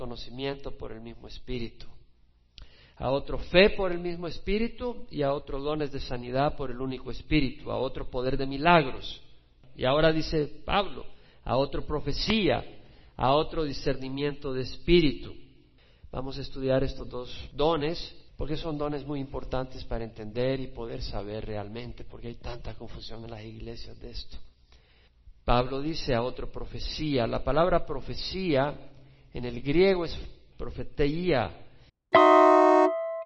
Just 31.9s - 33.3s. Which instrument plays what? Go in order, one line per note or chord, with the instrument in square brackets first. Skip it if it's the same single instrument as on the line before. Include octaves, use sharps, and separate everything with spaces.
[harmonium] D#4 F#4 [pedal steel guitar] E5 C6 D#6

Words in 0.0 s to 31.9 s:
conocimiento por el mismo Espíritu. A otro fe por el mismo Espíritu y a otro dones de sanidad por el único Espíritu, a otro poder de milagros. Y ahora dice Pablo, a otro profecía, a otro discernimiento de Espíritu. Vamos a estudiar estos dos dones porque son dones muy importantes para entender y poder saber realmente, porque hay tanta confusión en las iglesias de esto. Pablo dice a otro profecía. La palabra profecía en el griego es profetía